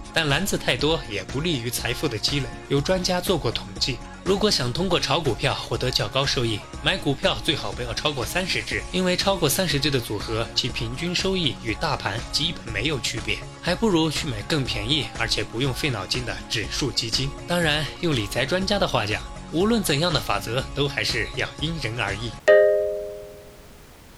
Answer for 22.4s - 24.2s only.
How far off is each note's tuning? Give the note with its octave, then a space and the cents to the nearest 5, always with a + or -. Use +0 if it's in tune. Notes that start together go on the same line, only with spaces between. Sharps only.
G#4 -25 C5 +0 D#5 -25